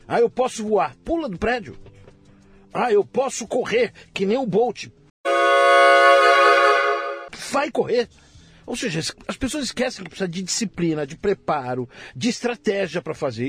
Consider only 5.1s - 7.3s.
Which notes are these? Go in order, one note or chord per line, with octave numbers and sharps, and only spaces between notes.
F4 G#4 B4 C#5